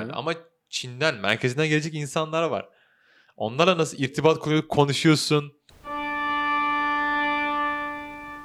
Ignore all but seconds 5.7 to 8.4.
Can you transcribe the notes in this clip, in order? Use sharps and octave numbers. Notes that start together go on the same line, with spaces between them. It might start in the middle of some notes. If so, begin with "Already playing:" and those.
D4 D5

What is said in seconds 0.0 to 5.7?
Hı hı. Ama Çin'den, merkezinden gelecek insanlar var. Onlarla nasıl irtibat kurup konuşuyorsun?